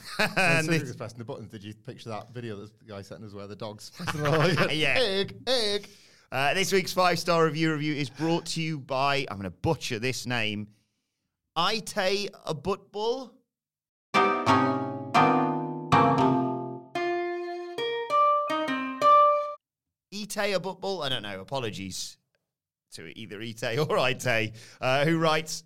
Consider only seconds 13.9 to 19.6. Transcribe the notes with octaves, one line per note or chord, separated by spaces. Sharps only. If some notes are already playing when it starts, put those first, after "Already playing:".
B3 D#4 E4 G4 C5 D5
A2 C3 C#4 D#4 G#5
D#3 B3 C4 D4 F4
C#3 E3 A3 A#3 C4
C3 F3
F4
A#4
D5
D#4
C4
D5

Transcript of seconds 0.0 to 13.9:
and And this- was pressing the buttons. Did you picture that video that the guy sent us where the dogs? Yeah. Egg, egg. Uh, this week's five star review review is brought to you by, I'm going to butcher this name, Ite Abutbul.